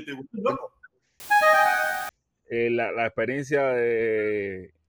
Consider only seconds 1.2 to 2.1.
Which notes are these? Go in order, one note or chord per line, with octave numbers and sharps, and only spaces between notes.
G#5
D#5
G5
F#5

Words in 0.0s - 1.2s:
te- loco.